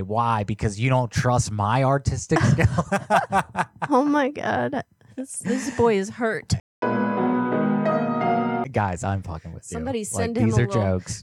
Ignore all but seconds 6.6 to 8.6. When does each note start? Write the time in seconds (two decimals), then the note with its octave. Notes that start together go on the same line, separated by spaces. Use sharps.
6.82 A#2 G#3 B3 B4
7.17 B2 F#3 B3
7.51 D#3 G#3 B3
7.85 B2 A#3 D#5
8.20 B2 F#3 A#3 F5